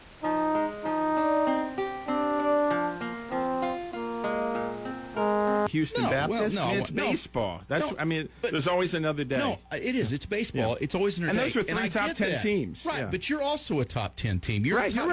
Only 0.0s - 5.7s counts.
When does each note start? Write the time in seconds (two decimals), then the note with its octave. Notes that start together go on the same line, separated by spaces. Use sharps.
0.24 F3 D#4
0.55 G#3
0.85 F3 D#4
1.17 D4
1.47 C4
1.78 G4
2.08 C4 D4
2.39 D5
2.70 F3
3.01 A#3
3.31 F3 C4
3.62 F4
3.93 A#3 F4
4.24 G#3
4.55 A#2
4.85 C4
5.16 G#3 A#4
5.47 C4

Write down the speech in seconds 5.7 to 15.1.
Houston No, well, Baptist? no, I mean, it's baseball. That's. I mean, but- there's always another day. No, uh, it is. It's baseball. Yeah. It's always another And those day. are three I top 10 that. teams. right? Yeah. But you're also a top ten team. You're Right, A top, you're